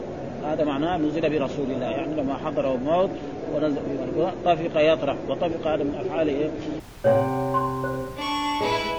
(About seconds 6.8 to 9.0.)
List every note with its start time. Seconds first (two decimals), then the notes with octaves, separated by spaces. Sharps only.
7.04 C3 C#5 F#5
7.54 C6
7.84 C5
8.17 D4 C#6
8.61 G#3 E4 B4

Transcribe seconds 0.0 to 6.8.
هذا معناه نزل برسول الله يعني لما حضره الموت ونزل طفق يطرح وطفق هذا من أفعال إيه؟